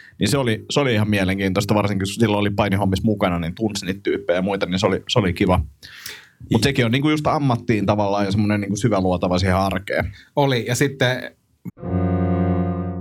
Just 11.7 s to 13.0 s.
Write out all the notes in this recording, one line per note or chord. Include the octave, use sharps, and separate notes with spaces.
F#2 F3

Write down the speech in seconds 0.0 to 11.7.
Niin se oli, se oli ihan mielenkiintoista, varsinkin kun silloin oli painihommissa mukana, niin tunsi niitä tyyppejä ja muita, niin se oli, se oli kiva. Mutta sekin on niinku just ammattiin tavallaan ja semmoinen niinku syväluotava siihen arkeen. Oli, ja sitten